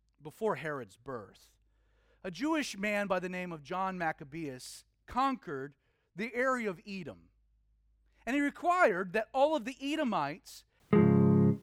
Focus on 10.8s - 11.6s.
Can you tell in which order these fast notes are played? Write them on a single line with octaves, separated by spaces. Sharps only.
G#3 F3 G#2 C#3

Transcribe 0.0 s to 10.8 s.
before Herod's birth, a Jewish man by the name of John Maccabeus conquered the area of Edom. And he required that all of the Edomites